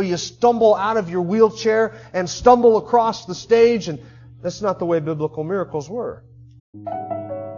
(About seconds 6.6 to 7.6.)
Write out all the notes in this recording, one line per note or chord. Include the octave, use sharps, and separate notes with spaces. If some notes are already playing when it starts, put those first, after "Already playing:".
G#2
E5
F#5
G#2 E5
C#5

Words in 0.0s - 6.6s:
you stumble out of your wheelchair and stumble across the stage, and that's not the way biblical miracles were.